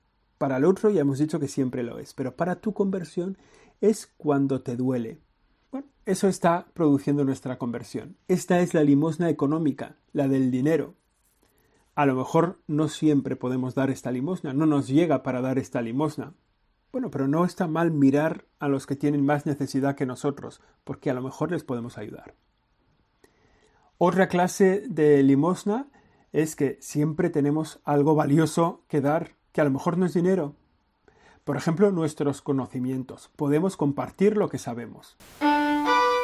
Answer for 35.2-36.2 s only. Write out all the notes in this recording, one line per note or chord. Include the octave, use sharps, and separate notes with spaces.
D4
B4 D6